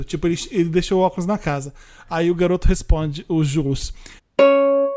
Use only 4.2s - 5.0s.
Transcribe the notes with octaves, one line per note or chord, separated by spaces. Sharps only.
C#4 C#5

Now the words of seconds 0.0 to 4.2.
Tipo, ele, ele deixou o óculos na casa. Aí o garoto responde, o Jules.